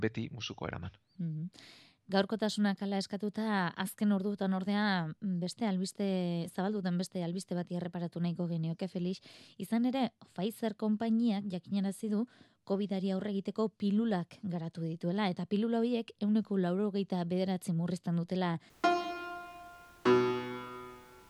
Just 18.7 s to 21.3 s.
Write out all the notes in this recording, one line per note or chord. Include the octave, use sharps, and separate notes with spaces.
F4
B2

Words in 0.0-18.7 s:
beti musuko eraman. Mm gaurkotasunak ala eskatuta azken orduetan ordea beste albiste zabalduten beste albiste bati erreparatu nahiko genioke Felix. Izan ere Pfizer konpainiak jakinarazi du COVIDari aurre egiteko pilulak garatu dituela, eta pilula horiek euneko laurogeita bederatzi murrizten dutela